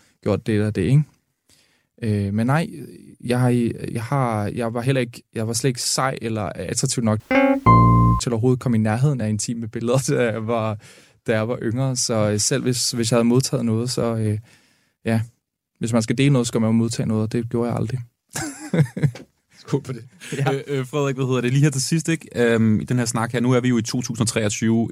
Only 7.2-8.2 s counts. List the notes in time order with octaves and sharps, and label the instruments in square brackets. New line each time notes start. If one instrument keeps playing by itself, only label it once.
[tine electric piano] C4 C#4
[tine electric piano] A#1 [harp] C6